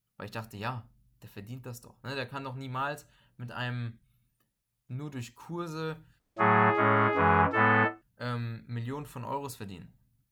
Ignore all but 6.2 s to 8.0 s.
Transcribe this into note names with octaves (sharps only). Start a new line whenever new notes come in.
A2 F#3 A3 G#4
A2 G#3 C#4
F#2 E3 G#3
A2 G#3 B3 A4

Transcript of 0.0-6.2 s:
weil ich dachte, ja, der verdient das doch. Ne? Der kann doch niemals mit einem nur durch Kurse